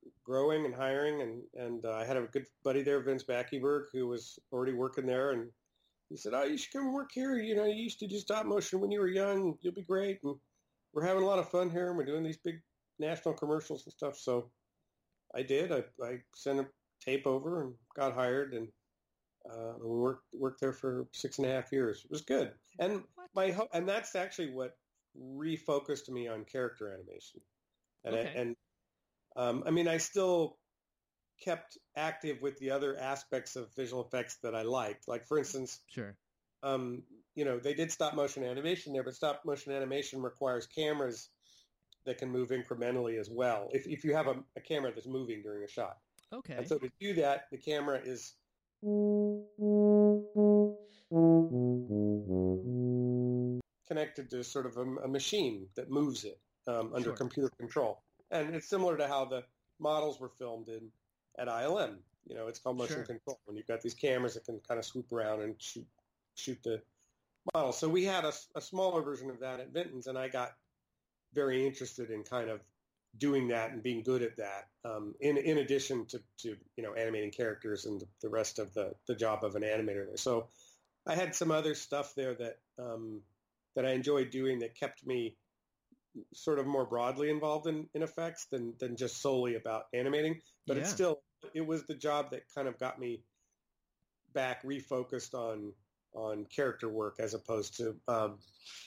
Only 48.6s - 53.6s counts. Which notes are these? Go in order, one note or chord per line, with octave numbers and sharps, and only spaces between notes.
G#3
G#3
G#3
E3
B2
G#2
F#2
B2